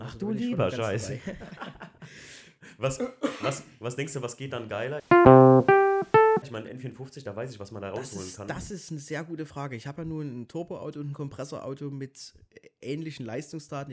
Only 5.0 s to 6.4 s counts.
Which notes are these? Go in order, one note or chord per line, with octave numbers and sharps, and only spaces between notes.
F4
C3
G4
A4